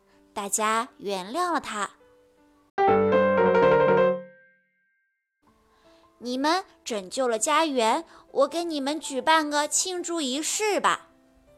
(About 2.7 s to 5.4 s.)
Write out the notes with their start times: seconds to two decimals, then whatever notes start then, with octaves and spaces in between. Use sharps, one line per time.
2.78 G4
2.87 G2 A4
3.12 G2 C5
3.37 F#3 A#4
3.46 C5
3.54 A#4
3.62 D3 C5
3.71 A#4
3.80 C5
3.87 F#3 A#4
3.97 C5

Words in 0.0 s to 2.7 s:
大家原谅了他。